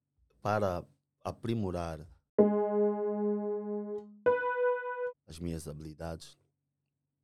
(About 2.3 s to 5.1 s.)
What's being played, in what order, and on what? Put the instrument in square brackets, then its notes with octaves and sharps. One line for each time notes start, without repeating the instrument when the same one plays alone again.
[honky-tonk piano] G#3
B4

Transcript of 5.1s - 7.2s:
as minhas habilidades,